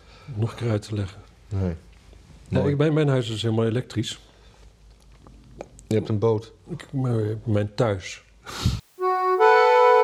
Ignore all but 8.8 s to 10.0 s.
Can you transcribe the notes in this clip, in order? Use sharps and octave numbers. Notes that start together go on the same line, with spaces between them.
F#4
A4 B4 F#5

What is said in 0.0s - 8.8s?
om nog een keer uit te leggen. Nee. Nou, ik, mijn, mijn huis is helemaal elektrisch. Je hebt een boot. Ik, maar mijn thuis.